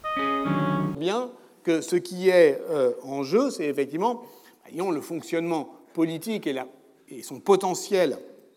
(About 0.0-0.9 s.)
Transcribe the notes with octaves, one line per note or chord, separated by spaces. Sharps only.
D#5
C#4 G#4
D3 D#3 F#3 C#4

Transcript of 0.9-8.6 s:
bien que ce qui est euh, en jeu, c'est effectivement voyons le fonctionnement politique et son potentiel